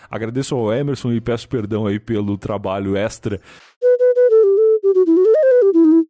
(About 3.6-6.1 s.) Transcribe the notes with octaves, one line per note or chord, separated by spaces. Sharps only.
B4
B4
B4
A4
G4
A4
G4
F#4
E4
F#4
A4
D#5
C5
B4
G4
E4
D#4
E4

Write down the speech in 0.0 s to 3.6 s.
Agradeço ao Emerson e peço perdão aí pelo trabalho extra,